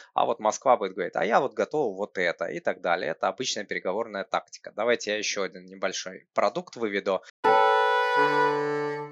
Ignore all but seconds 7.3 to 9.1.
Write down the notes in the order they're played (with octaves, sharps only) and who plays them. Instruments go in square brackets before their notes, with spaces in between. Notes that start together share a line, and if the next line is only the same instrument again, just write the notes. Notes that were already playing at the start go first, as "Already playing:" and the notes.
[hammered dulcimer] A4 [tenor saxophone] B4 [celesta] C#5 G5 A5
[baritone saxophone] D3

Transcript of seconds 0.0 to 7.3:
А вот Москва будет говорить, а я вот готова вот это и так далее. Это обычная переговорная тактика. Давайте я еще один небольшой продукт выведу